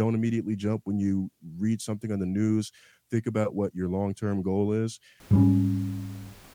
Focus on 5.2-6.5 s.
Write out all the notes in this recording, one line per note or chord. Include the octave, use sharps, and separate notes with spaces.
G#2 G3 C#4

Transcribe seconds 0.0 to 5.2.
Don't immediately jump when you read something on the news. Think about what your long term goal is,